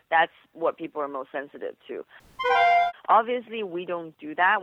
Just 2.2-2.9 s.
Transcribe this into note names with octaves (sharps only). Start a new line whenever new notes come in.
C6
B4
G5
F5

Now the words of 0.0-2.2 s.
That's what people are most sensitive to.